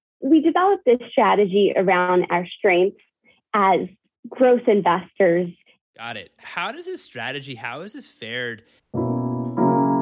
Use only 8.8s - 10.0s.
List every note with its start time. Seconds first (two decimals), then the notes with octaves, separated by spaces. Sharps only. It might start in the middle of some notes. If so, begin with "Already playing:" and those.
8.94 B2 A#3 C#4 E4
9.57 C#3 F#3 A#3 C#4 E4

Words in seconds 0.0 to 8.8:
We developed this strategy around our strengths as growth investors Got it. How does this strategy, how has this fared?